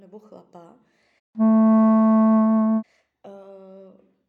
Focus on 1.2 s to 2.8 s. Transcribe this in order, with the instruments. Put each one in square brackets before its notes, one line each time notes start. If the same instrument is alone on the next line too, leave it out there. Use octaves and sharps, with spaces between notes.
[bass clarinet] A3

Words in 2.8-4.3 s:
e,